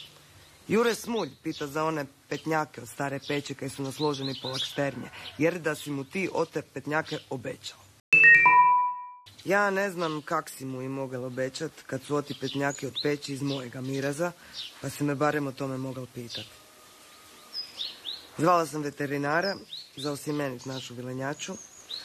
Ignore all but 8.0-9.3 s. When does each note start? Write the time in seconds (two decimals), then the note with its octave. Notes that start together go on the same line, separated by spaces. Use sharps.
8.13 E7
8.24 A#6
8.35 D7
8.46 B5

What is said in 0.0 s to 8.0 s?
Jure Smulj pita za one petnjake od stare peće kaj su nasloženi po laksternje, jer da si mu ti ote petnjake obećao.